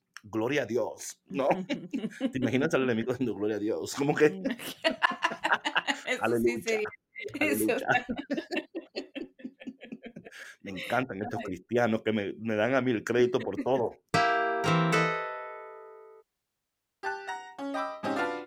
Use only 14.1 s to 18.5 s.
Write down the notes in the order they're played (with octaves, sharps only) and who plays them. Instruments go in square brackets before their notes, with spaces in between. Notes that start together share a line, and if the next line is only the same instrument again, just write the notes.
[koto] A#3 E4 G4
E3 C4 A#4
A4 B4 D#5
[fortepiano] G4 A5 F#6
F#5 A#5
C#4
D#5 G5 B5 D6 E6
G#2 C#3 C4 C#4 D#4 G4
D4 F4 F#4 B4 F5 A5